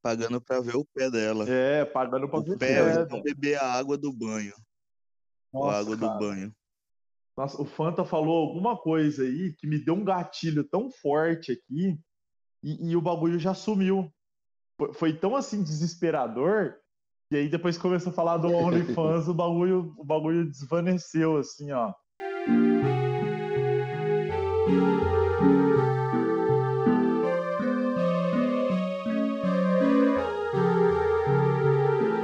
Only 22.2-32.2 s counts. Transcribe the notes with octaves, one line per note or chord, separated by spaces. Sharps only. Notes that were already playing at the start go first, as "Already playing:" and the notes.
Already playing: F4 G4
F3 A#3 D4 G4
C3 F#4 G#4
D#3 G#3
C3
D#3 G#3
F2 G4 A4
D3 F#3 A3 C#4 G#4 A#4
F2
D3 F#3 A3 C#4
C3 G4 A4
F3 G#3 B3 E4
C3
F3 G#3 B3 E4
F3 C5 D5
G#3 B3
F3 C#5 D#5
G#3 B3
F#3 C#5 D#5
A3 C#4
F#3 C5 D5
A3 C#4 B4 C#5
E2 G#4 A#4
C#3 F3 G4 A4
E2 G#4 A#4
C#3 F3
C#3
E3 A3 C4 F4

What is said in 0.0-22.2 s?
Pagando pra ver o pé dela. É, pagando pra O ver pé, ou é, então beber a água do banho. Ou a Nossa, água cara. do banho. Nossa, o Fanta falou alguma coisa aí que me deu um gatilho tão forte aqui e, e o bagulho já sumiu. Foi, foi tão assim desesperador e aí depois começou a falar do OnlyFans, o bagulho, o bagulho desvaneceu assim, ó.